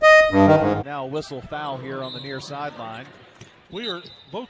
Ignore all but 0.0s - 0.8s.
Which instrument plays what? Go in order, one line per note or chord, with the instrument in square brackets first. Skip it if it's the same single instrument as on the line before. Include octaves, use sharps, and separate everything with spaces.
[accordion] D#5
G2
D#3
G#2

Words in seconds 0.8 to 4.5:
now a whistle foul here on the near sideline. We are both